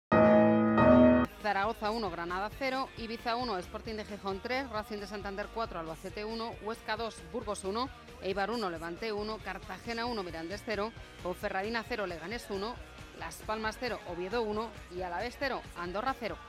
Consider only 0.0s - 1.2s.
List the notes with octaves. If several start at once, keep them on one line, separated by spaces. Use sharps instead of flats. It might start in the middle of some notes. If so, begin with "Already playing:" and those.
A2 E3 D#5
E2 B2 D#5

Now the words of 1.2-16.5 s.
Zaragoza 1, Granada 0, Ibiza 1, Sporting de Gijón 3, Racing de Santander 4, Albacete 1, Huesca 2, Burgos 1, Eibar 1, Levante 1, Cartagena 1, Mirandés 0, Ponferradina 0, Leganés 1, las Palmas 0, Oviedo 1 y Alavés 0, Andorra 0.